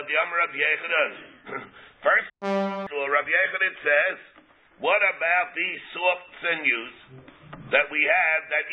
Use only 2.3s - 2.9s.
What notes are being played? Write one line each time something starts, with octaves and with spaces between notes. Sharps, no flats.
G3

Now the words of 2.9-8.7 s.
of all, Rabbi Yechanan says, what about these soft sinews that we have, that